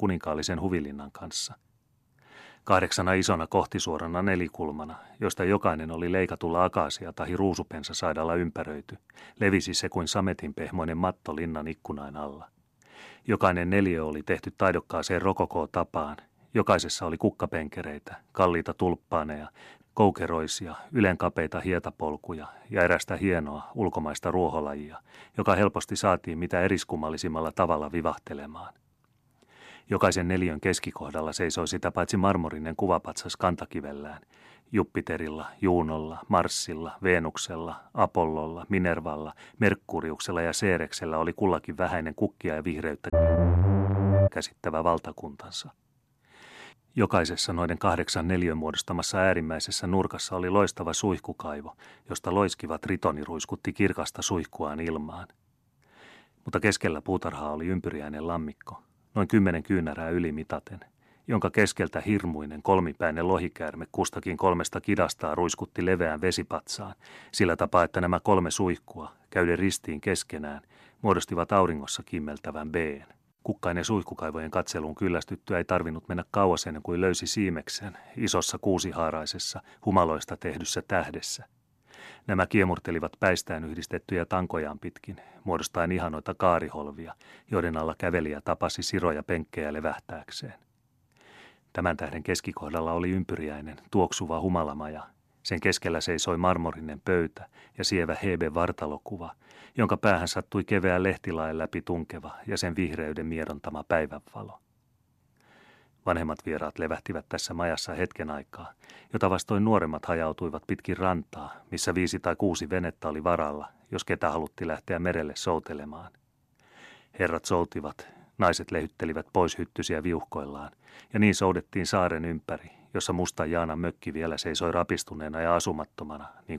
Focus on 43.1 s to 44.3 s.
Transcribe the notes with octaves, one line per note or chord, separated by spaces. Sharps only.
E2 D5
F2
G2
D5